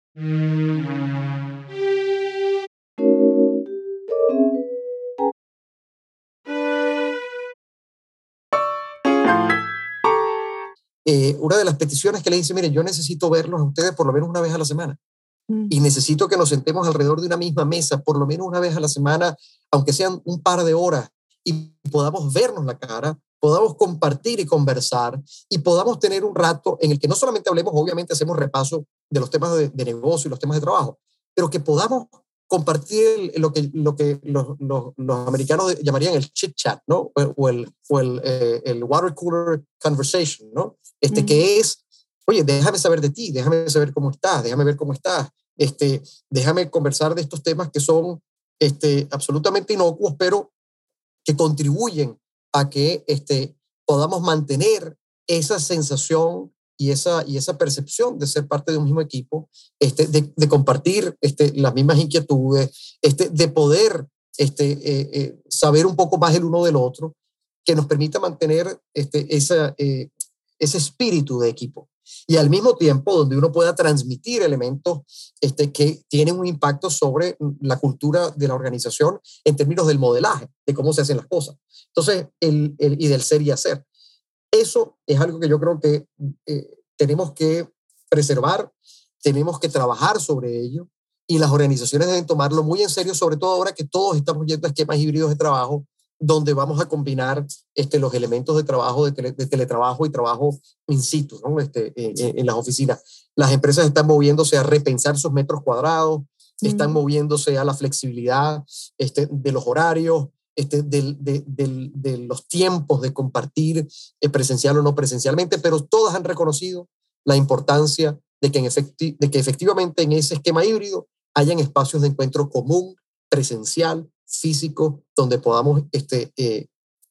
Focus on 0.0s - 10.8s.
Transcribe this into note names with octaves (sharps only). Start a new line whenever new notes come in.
D#3
C#3
G4
A3 C#4 D#4 F#4 A#4 C#5
G4
A4 A#4 C#5 D#5 D6
C4 C#4 G#4 E5
B4
C#4 G#4 B4 G5 G#5 A#5
D4 B4
D5 C#6 E6
C#4 F4 G#4
A2 F3 F5 C6 G6
E6 G#6 B6
G4 A4 A5 A#5 C#6 D6